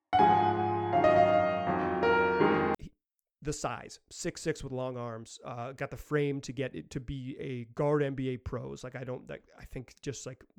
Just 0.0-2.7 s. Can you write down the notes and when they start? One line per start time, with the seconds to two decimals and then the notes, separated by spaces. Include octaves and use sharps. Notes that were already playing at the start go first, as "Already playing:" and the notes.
0.13 F#5
0.19 G#2 F3 G#3 G#5
0.93 F#2 D#3 F#3 F5
1.04 D#5
1.16 F5
1.67 F2 D#3 F#3
2.03 A#4
2.40 F2 D#3 G#3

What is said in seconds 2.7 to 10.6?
the size, six six with long arms, uh, got the frame to get it to be a guard NBA pros. Like I don't, like, I think just like